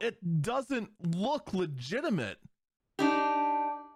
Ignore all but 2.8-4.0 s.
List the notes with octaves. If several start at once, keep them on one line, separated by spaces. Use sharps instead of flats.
D4 D#4 G4